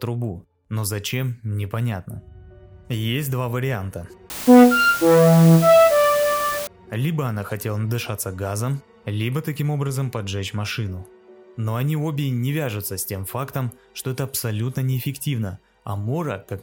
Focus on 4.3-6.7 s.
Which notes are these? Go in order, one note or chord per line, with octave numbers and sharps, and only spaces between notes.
B3
F6
E3
E5
D5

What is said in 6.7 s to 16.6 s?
Либо она хотела надышаться газом, либо таким образом поджечь машину. Но они обе не вяжутся с тем фактом, что это абсолютно неэффективно, а Мора, как